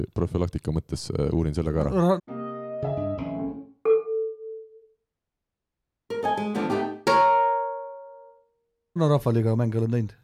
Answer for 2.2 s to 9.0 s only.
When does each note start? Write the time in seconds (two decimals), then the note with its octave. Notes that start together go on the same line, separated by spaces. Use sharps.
2.27 C3 A#3 G4 D#5
2.82 C#3 G#4 E5
2.97 G2 D4
3.18 A#1 D#3 C4 C#4
3.35 C#2 A2
3.85 A4
6.10 A#4
6.23 A4 D#5 G#5
6.37 G#3
6.55 E2 D3 F3 B3 D4
6.70 D2 A3 B3 D#4 G4
7.07 A#4 C#5